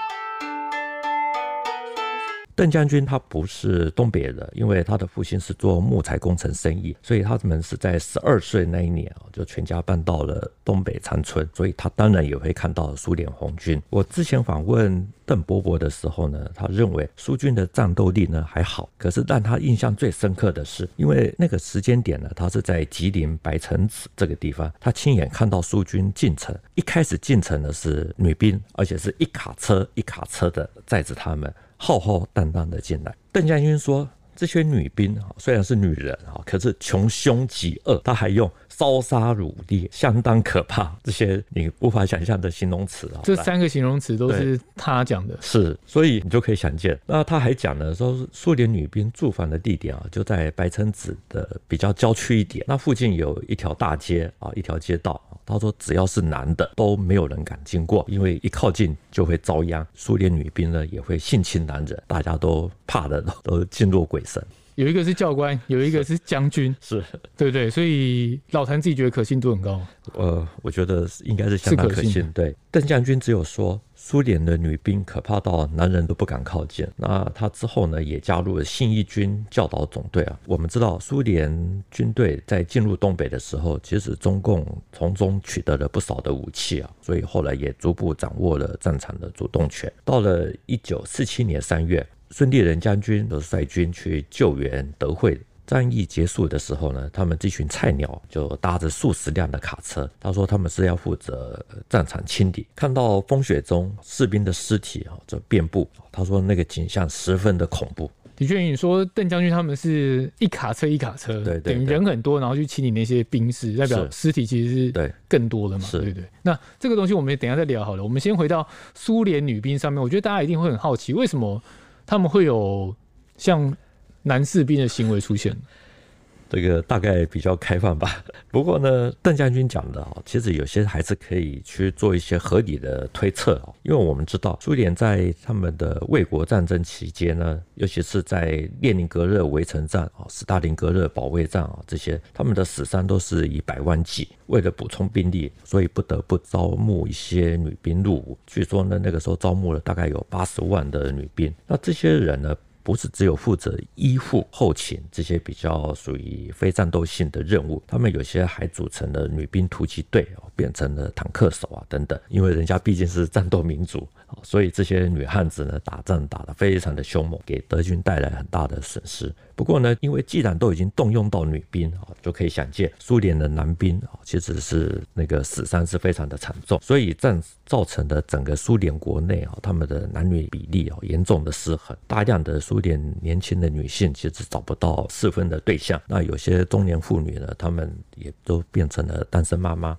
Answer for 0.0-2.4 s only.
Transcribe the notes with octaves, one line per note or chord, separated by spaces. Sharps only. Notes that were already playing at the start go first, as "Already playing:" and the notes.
Already playing: A4
G4
D4
D4
D4
B3
B3 A#4
E4 A4
G#4